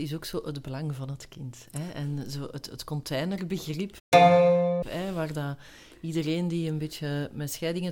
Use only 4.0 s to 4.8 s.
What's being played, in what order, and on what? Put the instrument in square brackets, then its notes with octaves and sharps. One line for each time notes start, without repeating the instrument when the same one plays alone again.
[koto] F3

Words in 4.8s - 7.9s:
hè, waar dat iedereen die een beetje met scheidingen